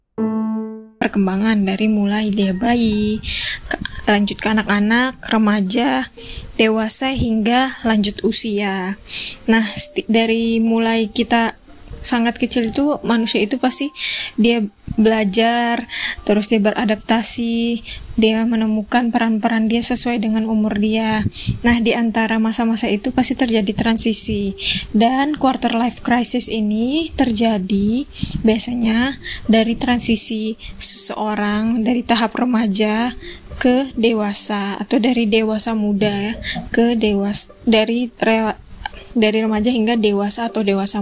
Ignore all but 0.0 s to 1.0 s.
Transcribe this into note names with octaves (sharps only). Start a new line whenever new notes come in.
A3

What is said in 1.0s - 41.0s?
perkembangan dari mulai dia bayi lanjut ke anak-anak remaja dewasa hingga lanjut usia. Nah, dari mulai kita sangat kecil itu manusia itu pasti dia belajar, terus dia beradaptasi, dia menemukan peran-peran dia sesuai dengan umur dia. Nah, di antara masa-masa itu pasti terjadi transisi. Dan quarter life crisis ini terjadi biasanya dari transisi seseorang dari tahap remaja ke dewasa atau dari dewasa muda ya ke dewasa dari dari remaja hingga dewasa atau dewasa